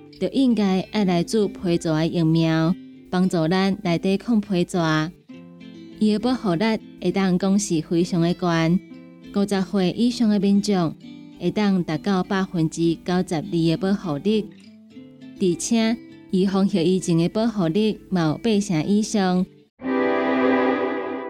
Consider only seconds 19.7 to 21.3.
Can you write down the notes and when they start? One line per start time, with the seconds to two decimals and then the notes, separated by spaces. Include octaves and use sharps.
19.83 C4 D4 E4 G4 G#4 B4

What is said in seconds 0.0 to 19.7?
就应该爱来做皮蛇的疫苗，帮助咱来抵抗皮蛇。伊的保护力会当讲是非常的悬。五十岁以上的民众会当达到百分之九十二的保护力，而且预防后遗症的保护力有八成以上。